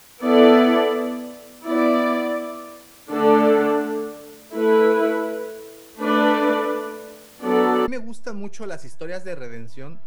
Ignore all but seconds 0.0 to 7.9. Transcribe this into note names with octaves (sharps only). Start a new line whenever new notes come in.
B3 E4 A4 D5
B3 E4 D5
D3 A3 D4 A4 D5
A3 E4 B4
A3 D4 B4 D5
F#3 B3 D4 A4 D5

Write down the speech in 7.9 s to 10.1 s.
me gustan mucho las historias de redención,